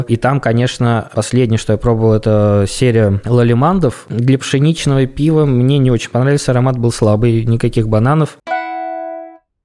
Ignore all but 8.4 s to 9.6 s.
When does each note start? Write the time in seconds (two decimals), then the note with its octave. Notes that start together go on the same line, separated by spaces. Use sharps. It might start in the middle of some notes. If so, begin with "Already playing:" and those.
8.47 E4 F#5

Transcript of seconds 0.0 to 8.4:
И там, конечно, последнее, что я пробовал, это серия лалимандов. Для пшеничного пива мне не очень понравился, аромат был слабый, никаких бананов.